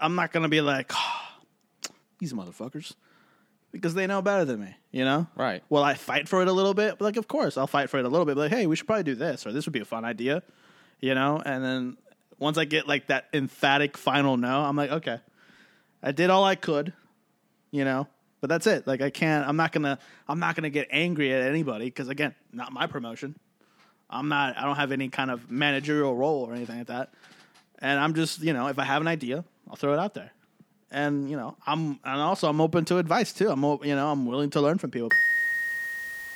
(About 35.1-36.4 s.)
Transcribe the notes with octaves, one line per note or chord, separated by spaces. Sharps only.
A#6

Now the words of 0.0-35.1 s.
I'm not gonna be like "Ah, these motherfuckers because they know better than me. You know, Right. Well, I fight for it a little bit? Like, of course, I'll fight for it a little bit. Like, hey, we should probably do this, or this would be a fun idea. You know, and then once I get like that emphatic final no, I'm like, okay, I did all I could. You know, but that's it. Like, I can't. I'm not gonna. I'm not gonna get angry at anybody because again, not my promotion. I'm not. I don't have any kind of managerial role or anything like that. And I'm just, you know, if I have an idea, I'll throw it out there. And you know, I'm and also I'm open to advice too. I'm you know I'm willing to learn from people.